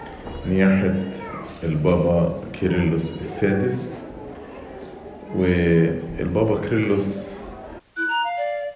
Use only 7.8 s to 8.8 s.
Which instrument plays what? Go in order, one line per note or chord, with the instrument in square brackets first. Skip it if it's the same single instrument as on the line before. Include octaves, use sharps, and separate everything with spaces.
[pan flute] E4 [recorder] F#6
[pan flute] A#5
[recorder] F5
[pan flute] D5